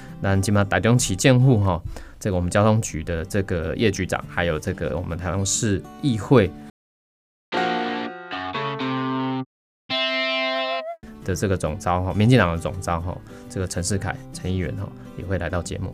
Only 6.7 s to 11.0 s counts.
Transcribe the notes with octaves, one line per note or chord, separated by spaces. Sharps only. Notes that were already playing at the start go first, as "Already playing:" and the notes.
F3 A#3 D4 F#4
F#2
C#3 A3
C3
C4 E5